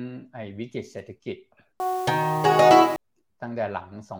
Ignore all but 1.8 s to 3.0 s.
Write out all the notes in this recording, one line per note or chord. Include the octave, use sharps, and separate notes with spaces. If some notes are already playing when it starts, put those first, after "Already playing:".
Already playing: F#4
D#3
G#3 F#4
D#4
E4